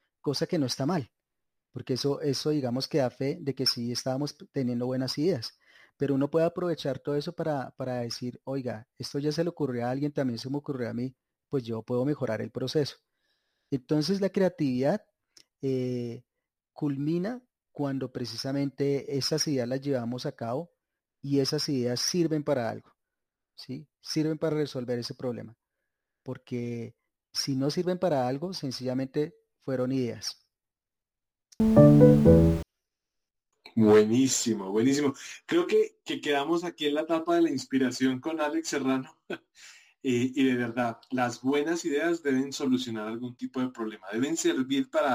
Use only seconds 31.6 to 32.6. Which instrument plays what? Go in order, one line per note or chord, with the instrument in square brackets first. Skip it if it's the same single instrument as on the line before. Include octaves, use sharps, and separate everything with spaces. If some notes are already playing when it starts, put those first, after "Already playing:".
Already playing: [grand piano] A3
D3 D5
A3 B4
E2 B4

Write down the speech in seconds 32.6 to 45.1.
Buenísimo, buenísimo. Creo que, quedamos aquí en la etapa de la inspiración con Alex Serrano. y, de verdad, las buenas ideas deben solucionar algún tipo de problema, deben servir para